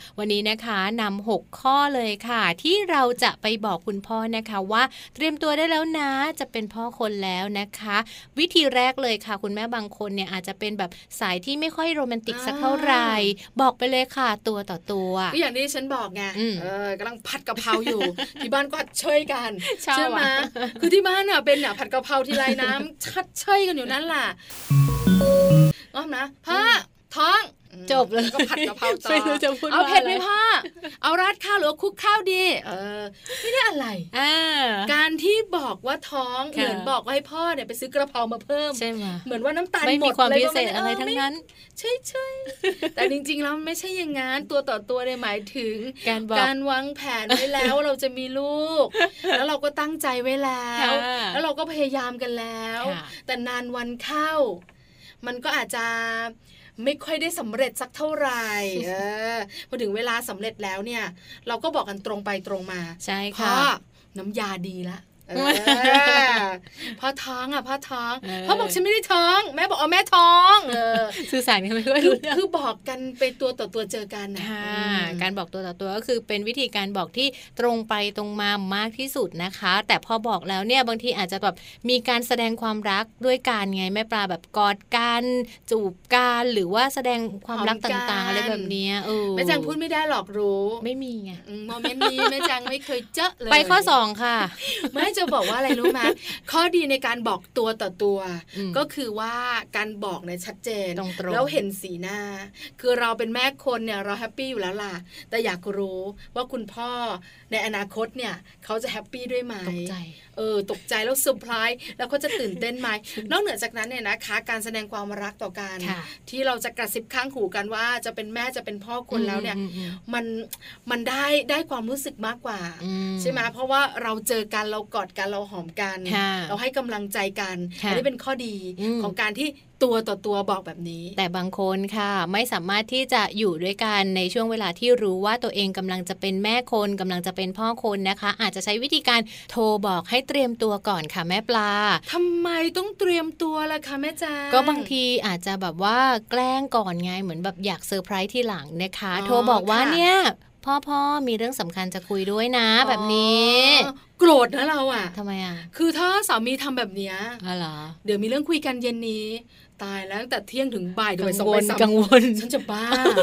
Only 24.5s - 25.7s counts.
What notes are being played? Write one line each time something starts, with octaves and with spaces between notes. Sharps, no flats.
C#3
A#1
F#3
C#5
D#3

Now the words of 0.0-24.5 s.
วันนี้นะคะนำหกข้อเลยค่ะ ที่เราจะไปบอกคุณพ่อนะคะว่า เตรียมตัวได้แล้วนะ จะเป็นพ่อคนแล้วนะคะวิธีแรกเลยค่ะ คุณแม่บางคนเนี่ยอาจจะเป็นแบบสายที่ไม่ค่อยโรแมนติกสักเท่าไหร่บอกไปเลยค่ะตัวต่อตัวก็อย่างที่ฉันบอกไงอืมเออกำลังผัดกะเพราอยู่ที่บ้านก็ช่วยกันชอบใช่ไหมอะคือที่บ้านอะเป็นอะผัดกะเพราทีไรน้ำชัดเชยกันอยู่นั่นแหละ